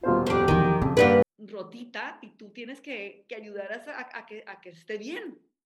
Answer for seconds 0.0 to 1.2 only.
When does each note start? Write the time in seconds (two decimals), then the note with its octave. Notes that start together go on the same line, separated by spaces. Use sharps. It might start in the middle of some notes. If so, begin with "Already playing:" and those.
0.03 D#1 B2 F4 C5
0.27 F2 D4 G4
0.48 E2 D#3 F3
0.82 F2 C#3
0.97 G2 D3 G3 A#3 B4 D5 F#5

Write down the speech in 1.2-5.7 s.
rotita y tú tienes que, ayudar a, que, a que esté bien,